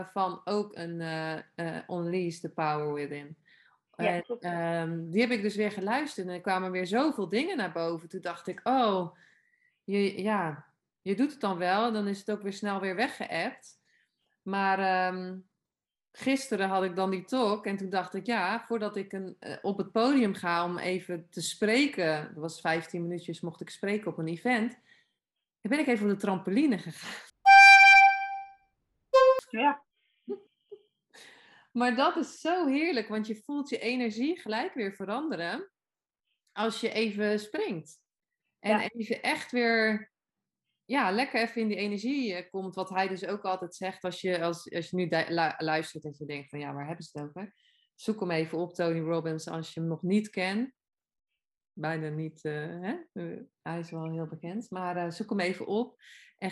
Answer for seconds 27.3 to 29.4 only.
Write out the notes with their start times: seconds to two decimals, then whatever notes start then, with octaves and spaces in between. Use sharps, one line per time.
27.46 G5
29.14 C5